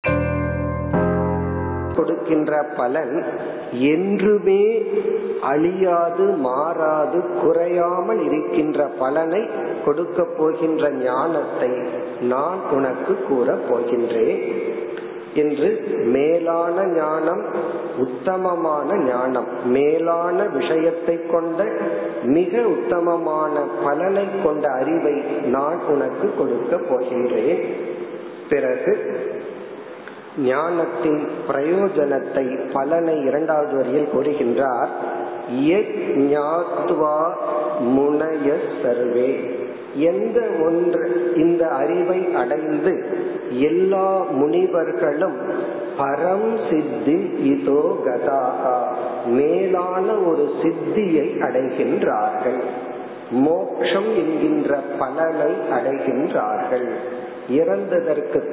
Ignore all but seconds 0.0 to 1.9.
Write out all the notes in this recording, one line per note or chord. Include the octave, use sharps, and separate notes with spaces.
E1 D4 C5 D7 E7
F1 F2 C4 G#4 D#5